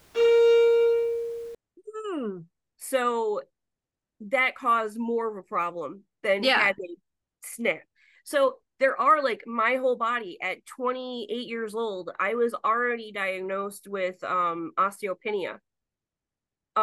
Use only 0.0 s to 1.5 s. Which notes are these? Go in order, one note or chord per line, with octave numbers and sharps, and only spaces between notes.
A#4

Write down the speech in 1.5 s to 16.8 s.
hmm. So that caused more of a problem than Yeah. had they snapped. So there are like my whole body at 28 years old, I was already diagnosed with um osteopenia. Um